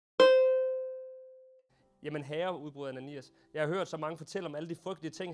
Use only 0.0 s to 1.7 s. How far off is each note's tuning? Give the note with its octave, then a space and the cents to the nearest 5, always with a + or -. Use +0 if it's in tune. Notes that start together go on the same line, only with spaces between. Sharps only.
C5 -15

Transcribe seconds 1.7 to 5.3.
Jamen herre, udbryder Ananias, jeg har hørt så mange fortælle om alle de frygtelige ting,